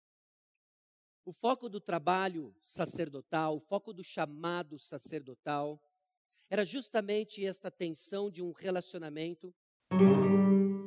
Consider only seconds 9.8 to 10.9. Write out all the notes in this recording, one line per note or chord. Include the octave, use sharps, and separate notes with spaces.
F#3
G3
C#3
D#3
G3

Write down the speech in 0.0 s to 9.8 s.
O foco do trabalho sacerdotal, o foco do chamado sacerdotal, era justamente esta tensão de um relacionamento,